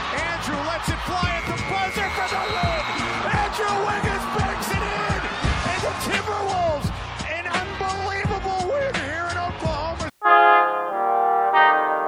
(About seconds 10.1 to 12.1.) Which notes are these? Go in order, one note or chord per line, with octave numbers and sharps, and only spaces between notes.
G#2 F3 F4 G#4
A#2 G3
F2 D#3 G3 D#4 G4